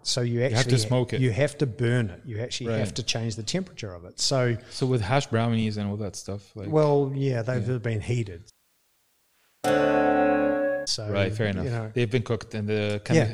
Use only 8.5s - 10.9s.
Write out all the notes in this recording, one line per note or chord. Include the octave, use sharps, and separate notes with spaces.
D2 D3 C4 C#5 D#5 F#5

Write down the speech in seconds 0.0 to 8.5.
So you actually have to smoke it. You have to burn it. You actually Right. have to change the temperature of it. So, So with hash brownies and all that stuff, like well, yeah, they've been heated.